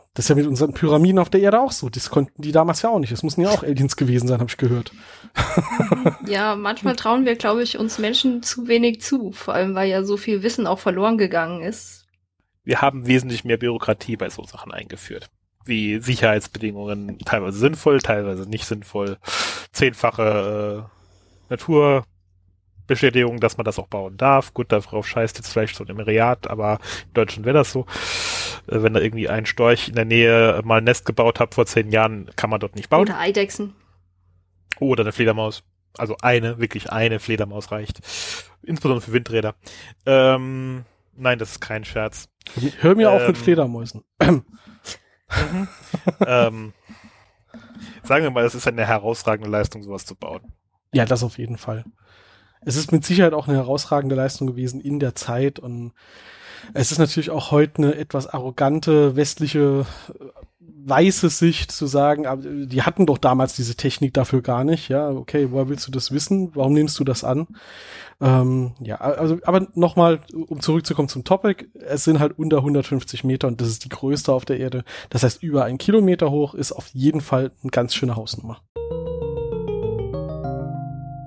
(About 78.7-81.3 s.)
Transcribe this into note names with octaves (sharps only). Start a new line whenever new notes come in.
D2 A#4
E3 B4
D2 B4
C#3 A#4
A#1 A#4
F3 A4
A#1 G#4
A2 A4
C2 G4
D#3 C#5
C2 D#5
C3 F5
D#3
C3
G1